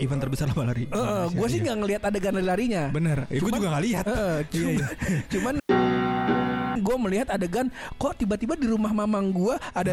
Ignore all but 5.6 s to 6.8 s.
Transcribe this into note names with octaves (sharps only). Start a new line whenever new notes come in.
C#2 B2 F#3
C#2 B2 F#3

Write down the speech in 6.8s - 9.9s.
gue melihat adegan kok tiba-tiba di rumah mamang gue ada